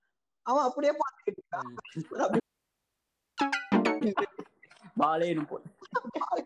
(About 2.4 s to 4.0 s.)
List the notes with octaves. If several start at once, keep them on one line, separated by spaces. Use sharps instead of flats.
C#4 G#5 E6
G5 F6 F#6 B6 D#7
G3 A3 A#3 D4 F4
A3 D#4 F#4 C#5 C#7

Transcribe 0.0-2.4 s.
அவன் அப்படியே பாத்துக்கிட்டு